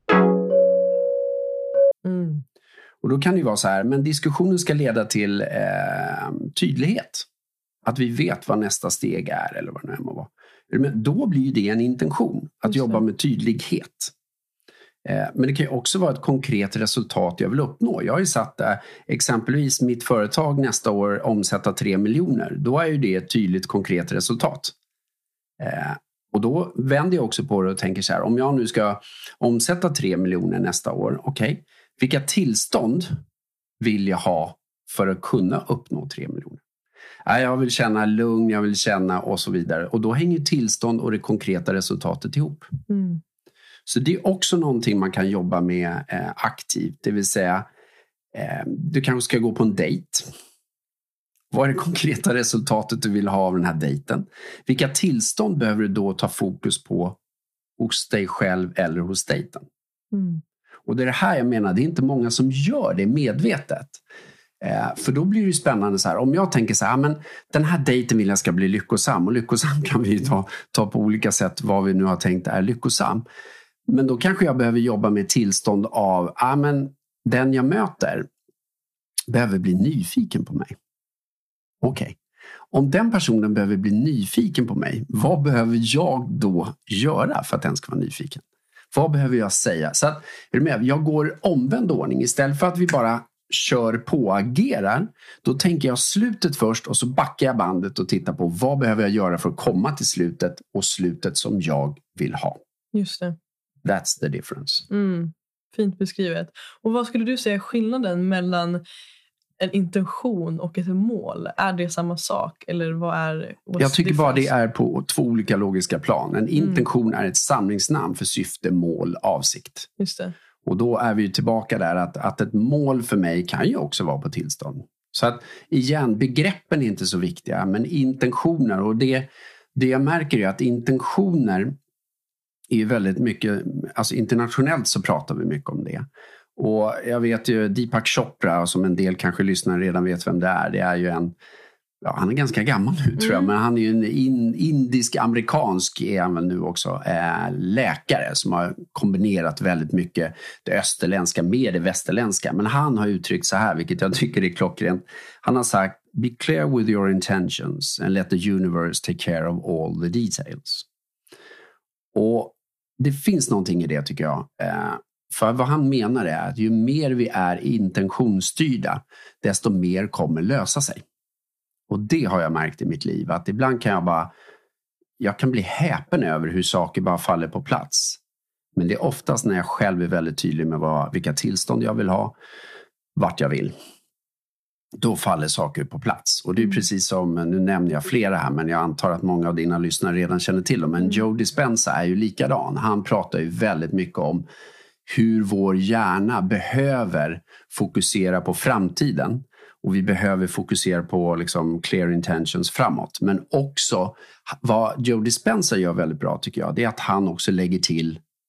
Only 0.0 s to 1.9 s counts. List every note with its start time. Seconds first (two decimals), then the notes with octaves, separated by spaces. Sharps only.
0.08 F#3 C#4 E4 G#4 B4
0.50 C#5
0.92 B4
1.74 C#5